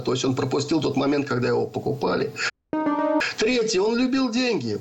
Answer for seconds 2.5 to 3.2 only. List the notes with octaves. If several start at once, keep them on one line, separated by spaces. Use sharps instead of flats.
D#4
D4
D#4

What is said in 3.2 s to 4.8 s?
Третье, он любил деньги.